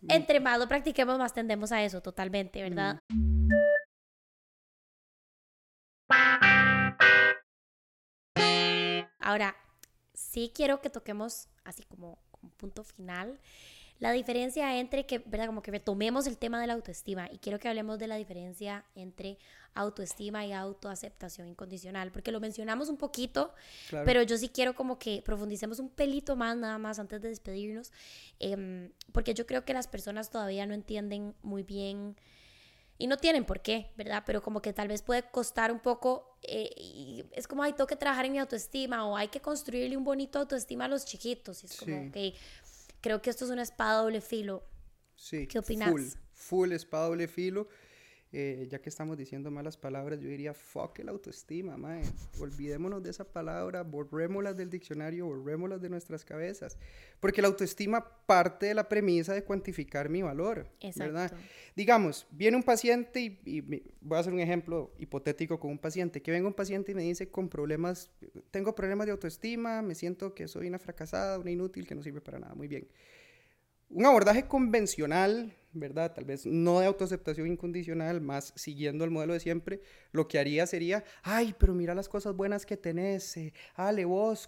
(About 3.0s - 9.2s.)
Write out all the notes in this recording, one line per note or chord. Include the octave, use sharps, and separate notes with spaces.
D2
D5
B3 C4
C2 G2 C4 G4
G4 B4 C5 D#5
F3 G#4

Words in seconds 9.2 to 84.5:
Ahora, sí quiero que toquemos así como, como punto final la diferencia entre que, ¿verdad? Como que retomemos el tema de la autoestima y quiero que hablemos de la diferencia entre autoestima y autoaceptación incondicional, porque lo mencionamos un poquito, pero yo sí quiero como que profundicemos un pelito más nada más antes de despedirnos, em, porque yo creo que las personas todavía no entienden muy bien y no tienen por qué, ¿verdad? Pero como que tal vez puede costar un poco, eh, y es como, hay tengo que trabajar en mi autoestima o hay que construirle un bonito autoestima a los chiquitos. Y es como, que creo que esto es una espada doble filo. Sí. ¿Qué opinas? Full, full espada doble filo. Eh, ya que estamos diciendo malas palabras, yo diría fuck el autoestima, mae. Olvidémonos de esa palabra, borrémoslas del diccionario, borrémoslas de nuestras cabezas. Porque la autoestima parte de la premisa de cuantificar mi valor, Exacto. ¿verdad? Digamos, viene un paciente y, y, voy a hacer un ejemplo hipotético con un paciente, que venga un paciente y me dice con problemas, tengo problemas de autoestima, me siento que soy una fracasada, una inútil, que no sirve para nada. Muy bien. Un abordaje convencional, ¿verdad? Tal vez no de autoaceptación incondicional, más siguiendo el modelo de siempre, lo que haría sería, ay, pero mira las cosas buenas que tenés, eh, ale vos